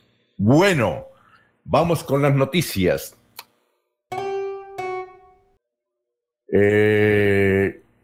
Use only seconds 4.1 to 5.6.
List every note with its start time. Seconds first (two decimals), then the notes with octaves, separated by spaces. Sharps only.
4.12 F#4
4.18 G4
4.78 F#4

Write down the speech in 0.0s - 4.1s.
Bueno, vamos con las noticias.